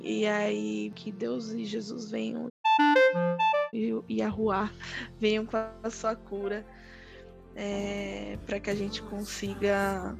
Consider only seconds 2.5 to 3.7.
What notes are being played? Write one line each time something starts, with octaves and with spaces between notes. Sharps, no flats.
A5
D4
C5
F3
A5
D5